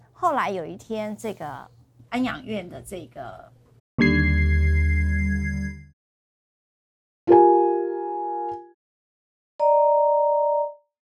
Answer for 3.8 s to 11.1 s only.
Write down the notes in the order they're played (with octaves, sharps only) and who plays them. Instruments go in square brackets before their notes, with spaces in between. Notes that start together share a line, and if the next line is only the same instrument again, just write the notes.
[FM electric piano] D#2 D3 G3 G#6 C7
[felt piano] F4 G4 A#4 G#5
[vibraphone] D5 D#5 A#5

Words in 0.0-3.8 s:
后来有一天，这个安养院的这个